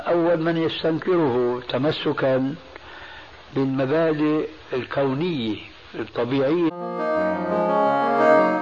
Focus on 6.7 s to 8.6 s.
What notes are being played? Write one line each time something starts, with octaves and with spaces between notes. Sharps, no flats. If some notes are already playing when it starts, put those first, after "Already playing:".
Already playing: F3
A#3
D#4
F#2
F3
G#3
C#4
C#3
A#3
D#4
F#3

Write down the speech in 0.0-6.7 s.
أول من يستنكره تمسكا بالمبادئ الكونية الطبيعية